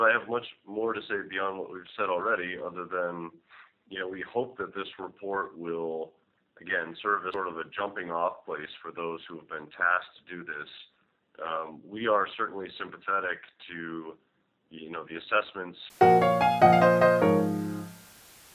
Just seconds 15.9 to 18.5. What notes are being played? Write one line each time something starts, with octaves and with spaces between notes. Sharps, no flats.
A#2 F3 F#4 A#4
C#5 F5
F5 G#5
A#2 F3 D#5 F#5
F5
C5 D#5
C5 D#5
G#2 F3 A#4 C#5